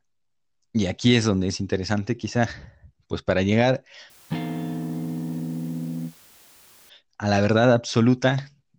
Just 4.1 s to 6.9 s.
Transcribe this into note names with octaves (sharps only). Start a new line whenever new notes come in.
E3 B3 C4 D#4 A4 F5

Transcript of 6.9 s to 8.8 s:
a la verdad absoluta,